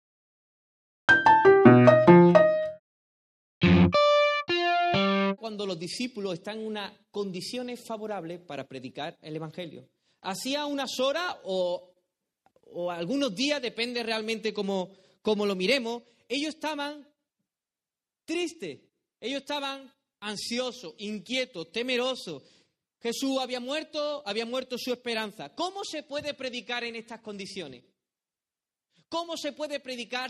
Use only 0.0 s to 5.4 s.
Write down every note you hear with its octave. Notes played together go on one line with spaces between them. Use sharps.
G6
A5
G4
B2
D#5
F3
D#5
F#2 F3
D5
F4
G3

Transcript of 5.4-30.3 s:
cuando los discípulos están en unas condiciones favorables para predicar el Evangelio. Hacía unas horas o, o algunos días, depende realmente cómo, cómo lo miremos, ellos estaban tristes, ellos estaban ansiosos, inquietos, temerosos. Jesús había muerto, había muerto su esperanza. ¿Cómo se puede predicar en estas condiciones? ¿Cómo se puede predicar